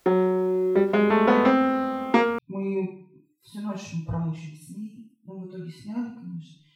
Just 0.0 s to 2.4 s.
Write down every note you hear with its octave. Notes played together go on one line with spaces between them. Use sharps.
F#3
G3
G#3
A3
B3
C4
A#3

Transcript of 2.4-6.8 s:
Мы всю ночь мы промучились с ней, но в итоге сняли, конечно.